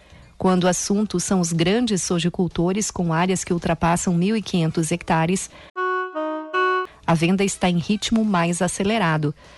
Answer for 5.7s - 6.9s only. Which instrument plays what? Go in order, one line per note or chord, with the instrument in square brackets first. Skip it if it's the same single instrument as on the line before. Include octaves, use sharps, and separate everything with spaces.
[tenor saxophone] F#4
D#4
F#4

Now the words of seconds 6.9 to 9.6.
a venda está em ritmo mais acelerado,